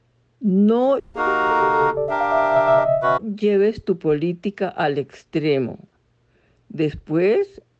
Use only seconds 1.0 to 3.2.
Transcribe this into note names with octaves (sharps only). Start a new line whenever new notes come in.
A#3 D#4 F#4 G#4 A#4
G4
A4
G4
A4
D5
D4 G4 A#4 E5
F5
E5
E5
E5
E5
D#5
C#4 F#4 B4